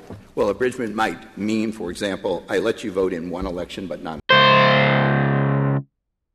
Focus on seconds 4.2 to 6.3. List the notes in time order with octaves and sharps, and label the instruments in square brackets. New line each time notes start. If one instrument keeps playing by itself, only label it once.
[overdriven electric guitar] C#2 C5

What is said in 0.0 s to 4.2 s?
Well, abridgment might mean, for example, I let you vote in one election but not